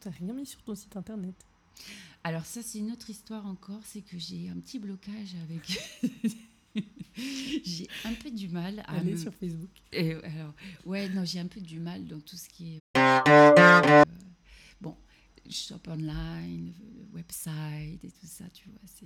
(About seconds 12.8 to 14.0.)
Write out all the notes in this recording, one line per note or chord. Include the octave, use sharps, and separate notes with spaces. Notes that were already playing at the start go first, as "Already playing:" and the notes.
C3
D3
F3
C3
D3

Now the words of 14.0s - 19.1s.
Euh, bon, shop online, website et tout ça, tu vois, c'est...